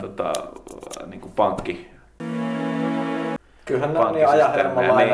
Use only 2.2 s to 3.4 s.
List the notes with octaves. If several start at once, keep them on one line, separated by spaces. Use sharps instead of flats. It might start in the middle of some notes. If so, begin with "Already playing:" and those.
Already playing: E3 A#3 C#4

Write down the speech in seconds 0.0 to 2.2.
tota, niin kuin pankki,